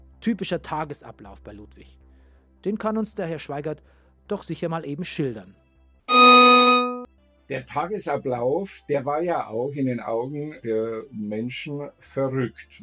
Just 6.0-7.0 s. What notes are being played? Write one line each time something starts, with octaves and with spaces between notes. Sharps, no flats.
B3 D#6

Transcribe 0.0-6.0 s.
typischer Tagesablauf bei Ludwig. Den kann uns der Herr Schweigert doch sicher mal eben schildern.